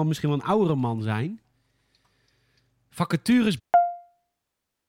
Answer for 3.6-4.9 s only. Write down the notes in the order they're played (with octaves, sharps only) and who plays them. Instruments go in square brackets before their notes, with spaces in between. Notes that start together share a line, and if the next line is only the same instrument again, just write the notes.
[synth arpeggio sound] F5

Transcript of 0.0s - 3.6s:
misschien wel een oudere man zijn. Vacatures